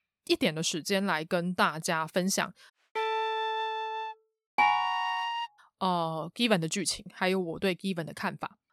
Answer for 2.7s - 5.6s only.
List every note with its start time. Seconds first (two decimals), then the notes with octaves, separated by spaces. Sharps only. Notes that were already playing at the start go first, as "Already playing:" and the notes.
2.95 A4 A5
4.58 F#5 G#5 A#5 B5 C#6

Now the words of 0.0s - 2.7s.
一点的时间来跟大家分享，